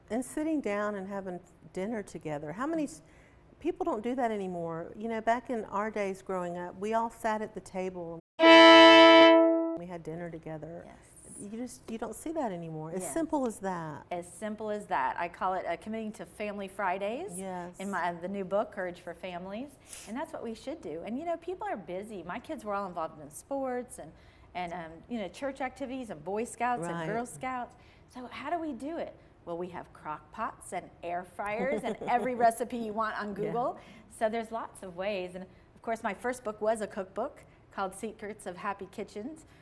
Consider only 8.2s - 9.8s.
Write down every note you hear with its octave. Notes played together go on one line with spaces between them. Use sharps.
E4 A4